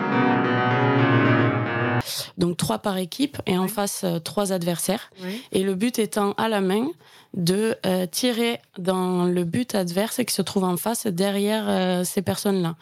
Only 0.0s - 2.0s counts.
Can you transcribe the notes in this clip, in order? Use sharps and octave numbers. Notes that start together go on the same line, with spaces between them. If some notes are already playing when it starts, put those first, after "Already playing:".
Already playing: C#3 E3 F#3 G#3 A#3
B2
B2
A#2
B2
B2
C#3
C#3
A#2
G#2
A#2
G#2
A#2
B2